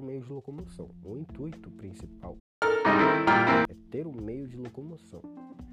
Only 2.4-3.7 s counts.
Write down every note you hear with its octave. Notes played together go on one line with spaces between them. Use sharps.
A4 A#4 F6
G#2 C3 G3 D#4 D#5
D#3 C4 E4 A4
A#2 G3 G5 F6
E3 A#3 C4 E4